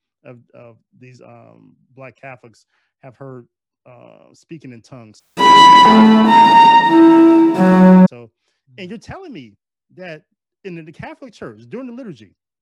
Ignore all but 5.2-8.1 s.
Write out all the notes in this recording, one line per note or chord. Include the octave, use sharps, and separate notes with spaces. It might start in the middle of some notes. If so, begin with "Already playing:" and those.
B5
A3
A#5
E4
F#3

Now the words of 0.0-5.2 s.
of, of these um, Black Catholics have heard uh, speaking in tongues.